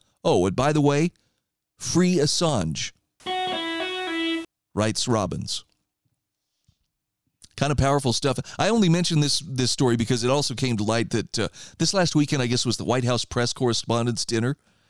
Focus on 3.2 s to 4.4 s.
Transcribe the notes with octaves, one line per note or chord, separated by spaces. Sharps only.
F#4
F#4
E4
F#4
E4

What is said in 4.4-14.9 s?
writes Robbins kind of powerful stuff. I only mention this this story because it also came to light that uh, this last weekend, I guess, was the White House press correspondents' dinner,